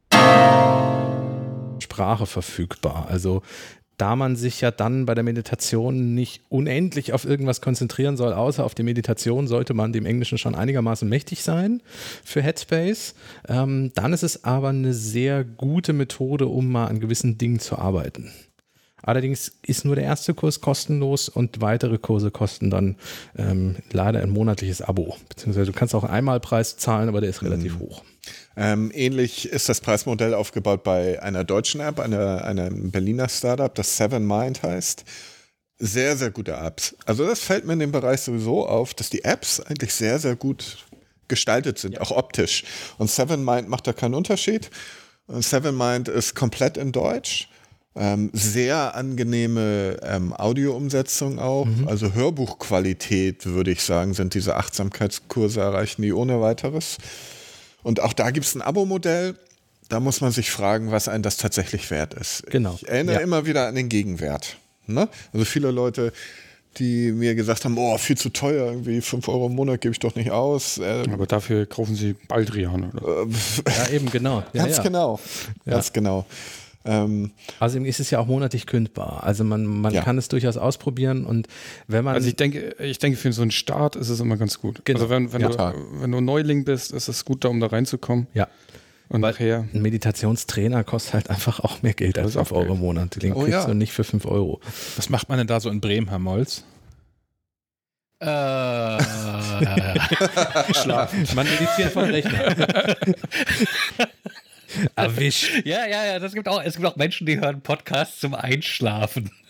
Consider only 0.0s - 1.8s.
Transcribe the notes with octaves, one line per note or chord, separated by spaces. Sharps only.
A2 C3 A3 A#3 D#4 E5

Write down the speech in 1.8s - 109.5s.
Sprache verfügbar. Also da man sich ja dann bei der Meditation nicht unendlich auf irgendwas konzentrieren soll, außer auf die Meditation, sollte man dem Englischen schon einigermaßen mächtig sein für Headspace. Ähm, dann ist es aber eine sehr gute Methode, um mal an gewissen Dingen zu arbeiten. Allerdings ist nur der erste Kurs kostenlos und weitere Kurse kosten dann ähm, leider ein monatliches Abo. Beziehungsweise du kannst auch einmal Preis zahlen, aber der ist relativ mhm. hoch. Ähm, ähnlich ist das Preismodell aufgebaut bei einer deutschen App, einer, einem Berliner Startup, das Seven Mind heißt. Sehr, sehr gute Apps. Also das fällt mir in dem Bereich sowieso auf, dass die Apps eigentlich sehr, sehr gut gestaltet sind, auch optisch. Und Seven Mind macht da keinen Unterschied. Seven Mind ist komplett in Deutsch. Ähm, sehr angenehme ähm, Audioumsetzung auch. Mhm. Also Hörbuchqualität, würde ich sagen, sind diese Achtsamkeitskurse erreichen die ohne weiteres. Und auch da gibt es ein Abo-Modell. Da muss man sich fragen, was einem das tatsächlich wert ist. Genau. Ich erinnere ja. immer wieder an den Gegenwert. Ne? Also viele Leute, die mir gesagt haben, oh, viel zu teuer, irgendwie 5 Euro im Monat gebe ich doch nicht aus. Ähm, Aber dafür kaufen sie Baldrian, oder? ja, eben, genau. Ja, ganz ja. genau. Ganz genau. Ähm, Außerdem ist es ja auch monatlich kündbar. Also man, man ja. kann es durchaus ausprobieren und wenn man. Also ich denke, ich denke, für so einen Start ist es immer ganz gut. Genau. Also wenn, wenn, ja. du, wenn du Neuling bist, ist es gut da, um da reinzukommen. Ja. Und Weil nachher. Ein Meditationstrainer kostet halt einfach auch mehr Geld als 5 Euro im Monat. Den oh, kriegst ja. du nicht für 5 Euro. Was macht man denn da so in Bremen, Herr Molz? Äh, Schlafen. Man meditiert vom Rechner. Erwischt. Ja, ja, ja. Das gibt auch, es gibt auch Menschen, die hören Podcasts zum Einschlafen.